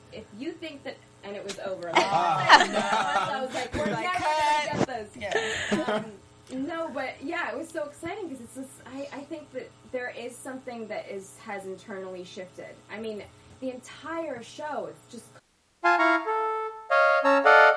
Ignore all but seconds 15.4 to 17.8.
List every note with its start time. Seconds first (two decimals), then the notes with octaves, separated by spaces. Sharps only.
15.85 F4 F5 G#5 A5 C6
15.99 E4 F5 A#5 C#6
16.26 A4
16.91 C#5 D#5 F5
17.24 C#4 C#5 A5 A#5 E6
17.45 A4 D5 D#5 F5 F#5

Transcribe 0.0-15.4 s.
if you think that." And it was over. Like, I was like, "We're never gonna get this." Um, no, but yeah, it was so exciting because it's just, I, I think that there is something that is has internally shifted. I mean, the entire show, it's just